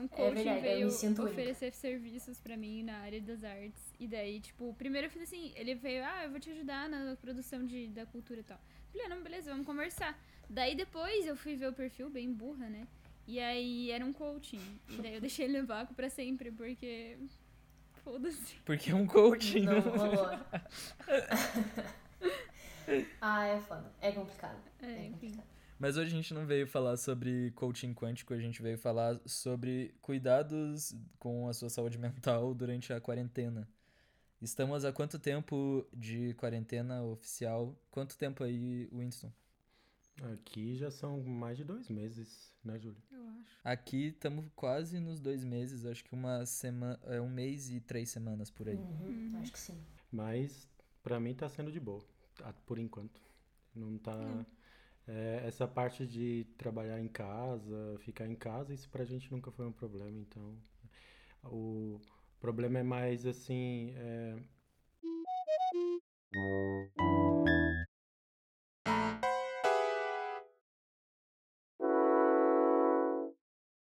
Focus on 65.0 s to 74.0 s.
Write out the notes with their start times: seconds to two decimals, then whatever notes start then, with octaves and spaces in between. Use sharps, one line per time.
65.03 E4
65.26 F#5
65.47 D#5
65.59 F#5
65.73 F4
66.34 G2 A#6
66.99 F#2 E3 D4 E4 B5
67.45 E2 G#6 A6
68.86 A#1 A3 A#5 B5
69.23 C5 F#5 B5
69.64 G4 G#4 B4 E5 F#5
71.82 C#4 E4 F#4 A4 B4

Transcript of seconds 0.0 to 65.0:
Um coaching é verdade, veio oferecer única. serviços para mim na área das artes. E daí, tipo, primeiro eu fiz assim, ele veio, ah, eu vou te ajudar na produção de, da cultura e tal. Falei, ah, não, beleza, vamos conversar. Daí depois eu fui ver o perfil, bem burra, né? E aí era um coaching. E daí eu deixei ele no vácuo pra sempre, porque. Foda-se. Porque é um coaching. Não, rolou. ah, é foda. É complicado. É, é complicado. Mas hoje a gente não veio falar sobre coaching quântico, a gente veio falar sobre cuidados com a sua saúde mental durante a quarentena. Estamos há quanto tempo de quarentena oficial? Quanto tempo aí, Winston? Aqui já são mais de dois meses, né, Júlia? Eu acho. Aqui estamos quase nos dois meses, acho que uma semana, é um mês e três semanas por aí. Uhum, uhum. Acho que sim. Mas para mim tá sendo de boa, por enquanto. Não tá. É, essa parte de trabalhar em casa, ficar em casa, isso pra gente nunca foi um problema. Então, o problema é mais assim. É,